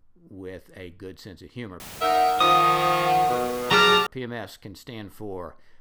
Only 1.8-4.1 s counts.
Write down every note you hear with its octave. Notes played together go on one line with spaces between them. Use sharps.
D#4 A#4 E5 F#5
D#3 F3 D#6
B2
F#3 G4 G#4 A5 A#5 F6